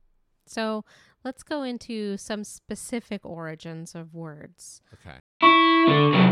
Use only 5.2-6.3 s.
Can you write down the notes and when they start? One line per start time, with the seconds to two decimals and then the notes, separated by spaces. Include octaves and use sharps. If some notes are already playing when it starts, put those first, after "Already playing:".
5.42 E4 C#6
5.88 D3
6.13 C3 F#3